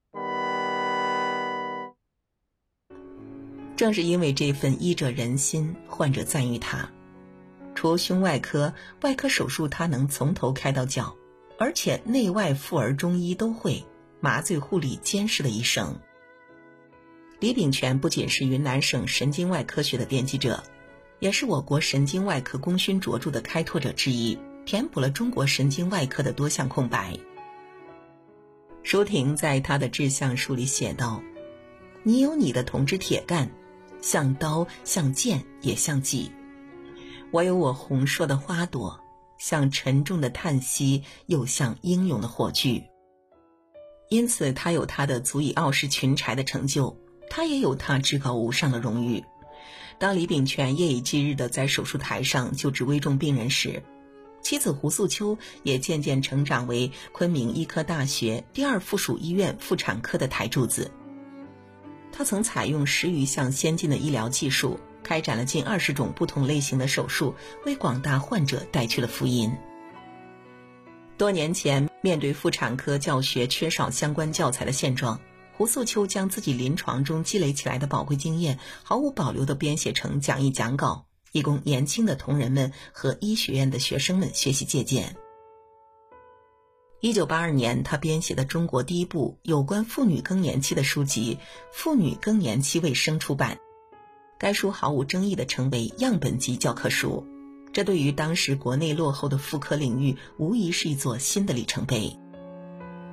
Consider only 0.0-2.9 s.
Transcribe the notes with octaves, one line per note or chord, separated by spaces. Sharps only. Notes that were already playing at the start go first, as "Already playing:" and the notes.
D#3 G3 B3 B5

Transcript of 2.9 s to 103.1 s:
正是因为这份医者仁心，患者赞誉他。除胸外科、外科手术，他能从头开到脚，而且内外妇儿中医都会，麻醉护理监视的一生。李炳全不仅是云南省神经外科学的奠基者。也是我国神经外科功勋卓著的开拓者之一，填补了中国神经外科的多项空白。舒婷在他的志向书里写道：“你有你的铜枝铁干，像刀，像剑，也像戟；我有我红硕的花朵，像沉重的叹息，又像英勇的火炬。因此，他有他的足以傲视群才的成就。”他也有他至高无上的荣誉。当李炳全夜以继日的在手术台上救治危重病人时，妻子胡素秋也渐渐成长为昆明医科大学第二附属医院妇产科的台柱子。他曾采用十余项先进的医疗技术，开展了近二十种不同类型的手术，为广大患者带去了福音。多年前，面对妇产科教学缺少相关教材的现状，胡素秋将自己临床中积累起来的宝贵经验，毫无保留地编写成讲义讲稿。以供年轻的同仁们和医学院的学生们学习借鉴。一九八二年，他编写的中国第一部有关妇女更年期的书籍《妇女更年期卫生》出版，该书毫无争议地成为样本级教科书。这对于当时国内落后的妇科领域，无疑是一座新的里程碑。